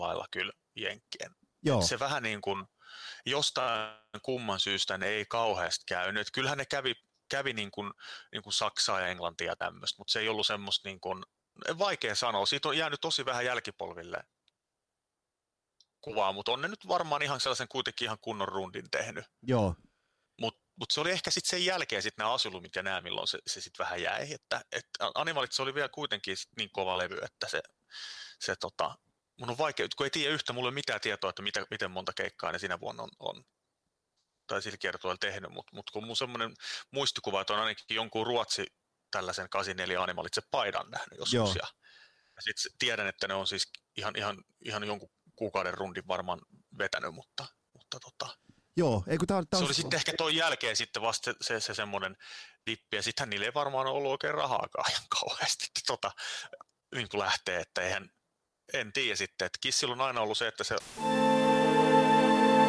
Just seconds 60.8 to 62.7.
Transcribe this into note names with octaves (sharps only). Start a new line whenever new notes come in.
D#3 A3 C4 A5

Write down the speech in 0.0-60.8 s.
lailla kyllä jenkkien. Joo. Se vähän niin kuin jostain kumman syystä ne ei kauheasti käynyt. kyllähän ne kävi, kävi niin kuin, niin kuin Saksaa ja Englantia ja tämmöistä, mutta se ei ollut semmoista niin kuin, vaikea sanoa. Siitä on jäänyt tosi vähän jälkipolville kuvaa, mutta on ne nyt varmaan ihan sellaisen kuitenkin ihan kunnon rundin tehnyt. Joo. Mutta mut se oli ehkä sitten sen jälkeen sitten nämä asylumit ja nämä, milloin se, se sitten vähän jäi. Että, et Animalit se oli vielä kuitenkin niin kova levy, että se, se tota, mun on vaikea, kun ei tiedä yhtä, mulla ei ole mitään tietoa, että mitä, miten monta keikkaa ne siinä vuonna on, on tai sillä kiertueella tehnyt, mutta mut kun mun semmoinen muistikuva, että on ainakin jonkun Ruotsi tällaisen 84 Animalitse paidan nähnyt joskus, Joo. ja, ja sitten tiedän, että ne on siis ihan, ihan, ihan jonkun kuukauden rundin varmaan vetänyt, mutta, mutta tota, Joo, ei kun tää, tää Se on- oli sitten ehkä tuon jälkeen sitten vasta se, se, se semmoinen dippi, ja sittenhän niillä ei varmaan ollut oikein rahaakaan ihan kauheasti että tota, niin kuin lähtee, että eihän, en tiedä sitten, että Kissillä on aina ollut se, että se